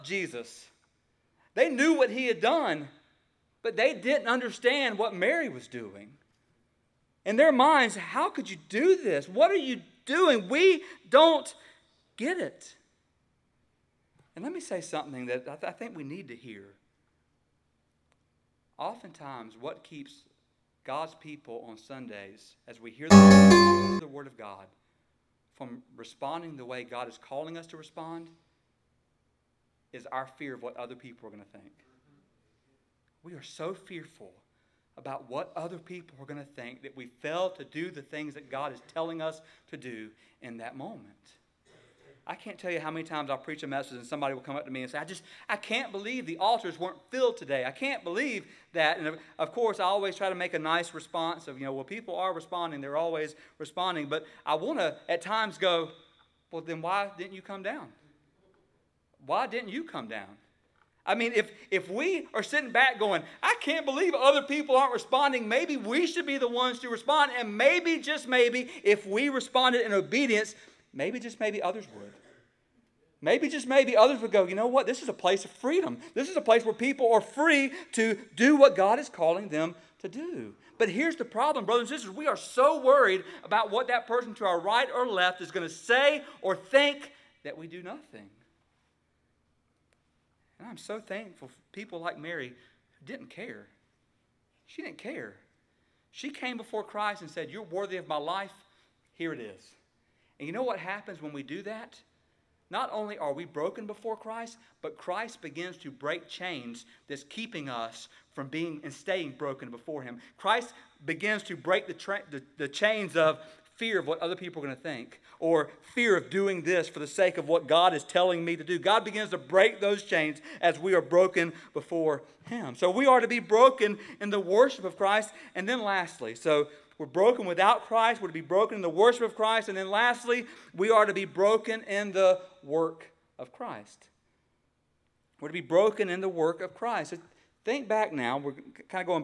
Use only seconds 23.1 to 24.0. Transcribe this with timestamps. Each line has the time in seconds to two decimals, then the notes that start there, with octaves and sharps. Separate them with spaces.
23.11 G2 C#4
23.31 C#4
23.51 F4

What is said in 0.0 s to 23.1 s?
Jesus. They knew what he had done, but they didn't understand what Mary was doing. In their minds, how could you do this? What are you doing? We don't get it. And let me say something that I, th- I think we need to hear. Oftentimes, what keeps God's people on Sundays, as we hear